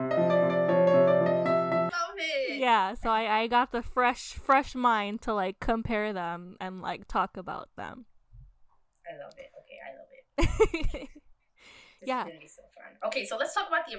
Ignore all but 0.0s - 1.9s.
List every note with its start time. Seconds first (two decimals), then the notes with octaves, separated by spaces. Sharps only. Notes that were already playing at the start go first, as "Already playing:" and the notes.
Already playing: C3
0.11 D#5
0.17 F3
0.30 D5
0.42 C3
0.50 D5
0.68 F3 C#5
0.87 C#5
0.94 C3
1.07 D5
1.21 F3
1.26 D#5
1.45 C3 E5
1.71 F3 E5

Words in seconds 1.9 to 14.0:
love it. Yeah, so I, I got the fresh fresh mind to like compare them and like talk about them. I love it. Okay, I love it. This Yeah. is gonna be so fun. Okay, so let's talk about the